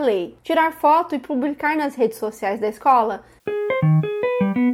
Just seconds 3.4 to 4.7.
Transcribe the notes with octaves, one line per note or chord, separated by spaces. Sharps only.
G#4
C5
D#3
G#4
B4
G3
B3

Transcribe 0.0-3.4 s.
lei. Tirar foto e publicar nas redes sociais da escola